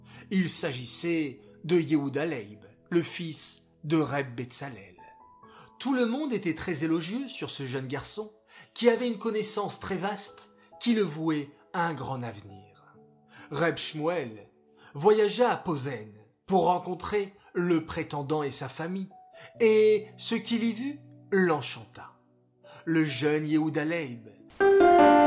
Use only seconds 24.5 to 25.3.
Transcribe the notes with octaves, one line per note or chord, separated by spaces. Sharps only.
G4
F4
D4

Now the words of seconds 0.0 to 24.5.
Il s'agissait de Yehuda Leib, le fils de Reb Betzalel. Tout le monde était très élogieux sur ce jeune garçon, qui avait une connaissance très vaste, qui le vouait à un grand avenir. Reb Shmuel voyagea à Posen pour rencontrer le prétendant et sa famille, et ce qu'il y vit l'enchanta. Le jeune Yehuda Leib